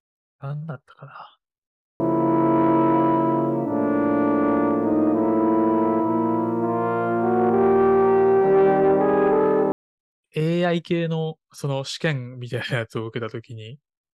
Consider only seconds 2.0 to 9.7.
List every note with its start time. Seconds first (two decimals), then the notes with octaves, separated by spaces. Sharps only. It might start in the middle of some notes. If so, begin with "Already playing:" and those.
Already playing: C#3 F3 A#3 E4
3.65 A2 F3 A#3 D4
4.83 D#4
5.13 E4
6.02 A#2 F3 A#3
6.61 F4
7.20 F#4
7.50 G4
8.40 D#3 G3 C4
8.98 G#4
9.29 A4